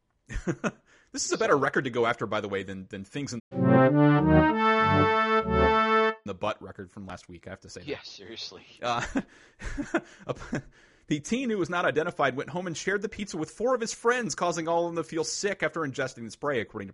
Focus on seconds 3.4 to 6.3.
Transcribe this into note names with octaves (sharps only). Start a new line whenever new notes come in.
A2 C3 F#3 C4
D3 D4
D#2 D#3 F#3 D#4
A3 A4
G2 D3 F#3
D2 C3 F#3 A3 A4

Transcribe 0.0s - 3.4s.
this is a better record to go after, by the way, than, than Things in